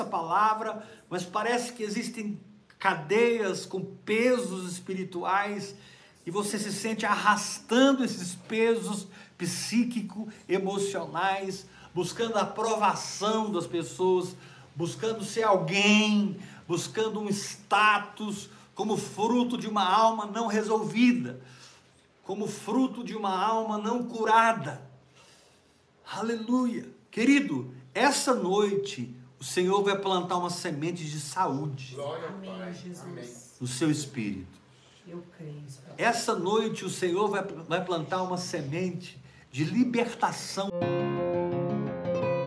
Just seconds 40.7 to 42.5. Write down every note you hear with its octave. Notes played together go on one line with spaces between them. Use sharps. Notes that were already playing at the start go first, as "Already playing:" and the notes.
Already playing: F3
C#3 F4
G#3
F2
F3
C#3
G#3
F2
F3
C5
C#3 B4